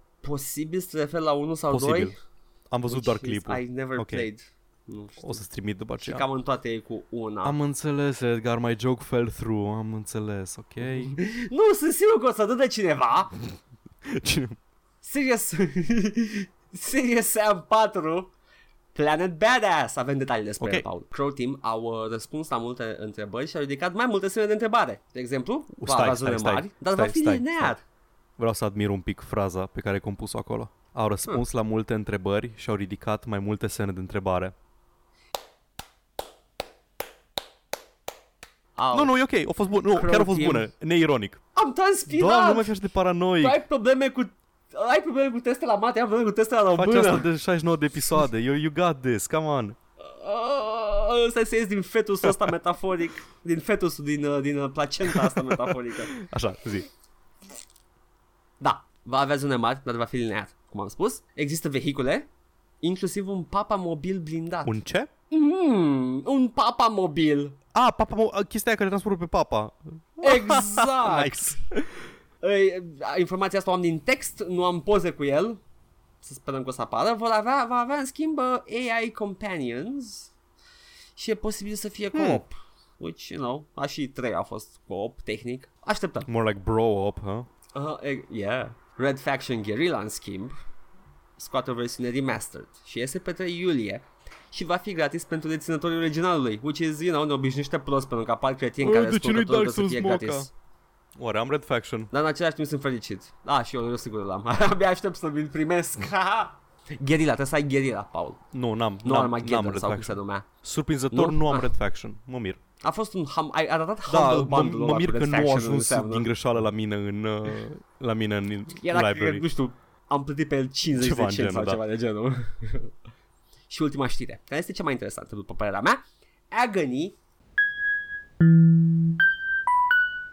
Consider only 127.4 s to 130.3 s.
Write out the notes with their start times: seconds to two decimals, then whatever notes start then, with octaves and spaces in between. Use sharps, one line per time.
127.58 G#6
128.41 E3
129.20 G6
129.67 B5
129.91 F#6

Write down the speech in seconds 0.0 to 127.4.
posibil să te referi la unul sau Posibil. doi? Am văzut Which doar is- clipul. I never Ok. played. Nu știu. O să-ți trimit după Și aceea. cam în toate e cu una. Am înțeles, Edgar, my joke fell through. Am înțeles, ok? Nu, sunt sigur că o să dă de cineva. Cine? Serious. Serious Sam 4. Planet Badass. Avem detalii despre Ok. el, Paul. Crow Team au uh, răspuns la multe întrebări și au ridicat mai multe semne de întrebare. De exemplu, va Stai, avea stai, zone stai, mari, dar stai, va fi stai, linear. Vreau să admir un pic fraza pe care ai compus-o acolo. Au răspuns la multe întrebări și au ridicat mai multe semne de întrebare. Au. Nu, nu, e ok, a fost bun. Nu, Crow chiar a fost Team. bună. Neironic. Am transpirat. Doamne, nu mai fi așa de paranoic. Tu ai probleme cu... Ai probleme cu testele la mate, am probleme cu testele la Faci română. asta de 69 de episoade. You, you got this, come on. Ah, Ăsta să ies din fetusul ăsta metaforic Din fetusul, din, uh, din uh, placenta asta metaforică Așa, zi. Da, va avea zone mari, dar va fi linear Cum am spus, există vehicule Inclusiv un papa mobil blindat Un ce? mm, Un papa mobil Ah, papa, mo- chestia aia care transportă pe papa. Exact Nice. Ei, Informația asta o am din text Nu am poze cu el Să sperăm că o să apară Vor avea, va avea în schimb uh, AI companions Și e posibil să fie Hmm. co-op Which, you know, a și trei au fost co-op tehnic Așteptăm More like bro-up, huh? Uh, e- yeah. Red Faction Guerrilla, în schimb, scoate o versiune remastered și iese pe 3 iulie și va fi gratis pentru deținătorii originalului, which is, you know, ne obișnuiește prost pentru că apar cretini Uh, care de ce spun nu-i că tot Dark o să fie Souls Mocha? gratis. Oare am Red Faction? Dar în același timp sunt fericit. Ah, și eu, eu sigur l-am. Abia aștept să mi-l primesc. Guerrilla, trebuie să ai Guerrilla, Paul. Nu, n-am. Nu n-am, Armageddon n-am Red sau cum se Faction. numea. Surprinzător, Nu? nu, am Ah. Red Faction. Mă mir. A fost un hum, ai arătat Da, Humble mă, Bundle mă mir că nu a ajuns înseamnă. din greșeală la mine în, uh, la mine în Era că, library. nu știu, am plătit pe el 50 Ceva de în cenți sau genul, da. ceva de genul. și ultima știre, care este cea mai interesantă după părerea mea. Agony